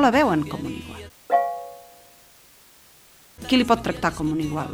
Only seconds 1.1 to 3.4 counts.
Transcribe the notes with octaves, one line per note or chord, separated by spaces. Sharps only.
B4 C#5 D#5 F5 G#5 C#6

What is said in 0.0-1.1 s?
la veuen com un igual.